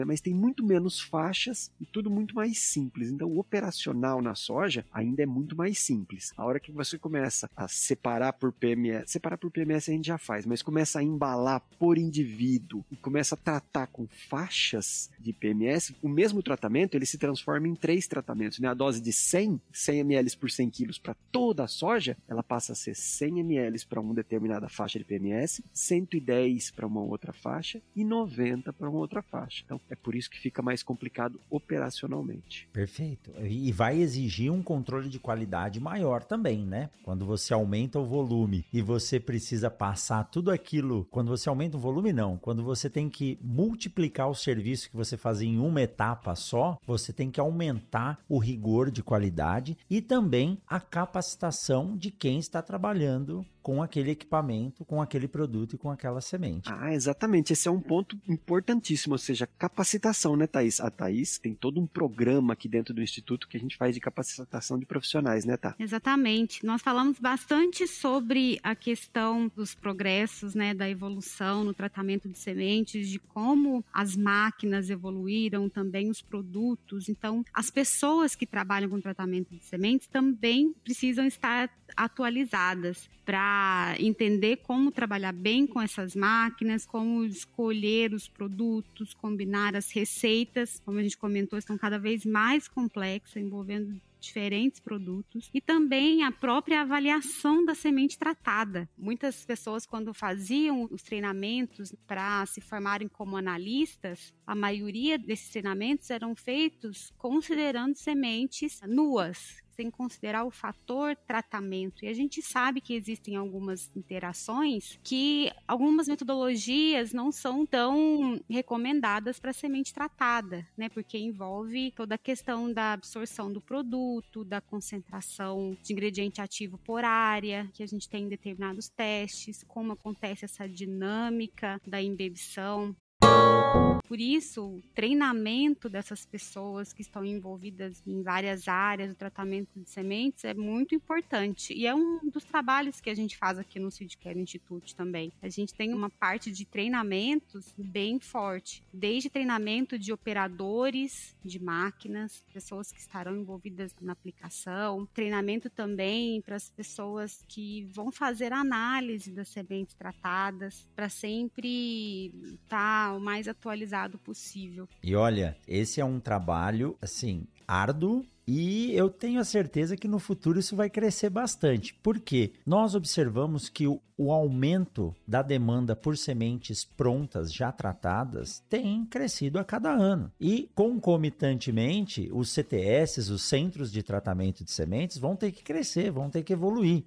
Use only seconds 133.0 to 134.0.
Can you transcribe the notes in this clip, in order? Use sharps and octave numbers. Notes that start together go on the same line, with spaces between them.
A#2 G3 A3 A#3 C#4
D#1 F2 B3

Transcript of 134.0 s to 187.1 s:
Por isso, o treinamento dessas pessoas que estão envolvidas em várias áreas do tratamento de sementes é muito importante. E é um dos trabalhos que a gente faz aqui no Seedcare Institute também. A gente tem uma parte de treinamentos bem forte, desde treinamento de operadores de máquinas, pessoas que estarão envolvidas na aplicação, treinamento também para as pessoas que vão fazer análise das sementes tratadas, para sempre estar tá o mais atualizado possível. E olha, esse é um trabalho assim árduo E eu tenho a certeza que no futuro isso vai crescer bastante. Porque nós observamos que o, o aumento da demanda por sementes prontas, já tratadas, tem crescido a cada ano. E concomitantemente, os CTS, os centros de tratamento de sementes, vão ter que crescer, vão ter que evoluir.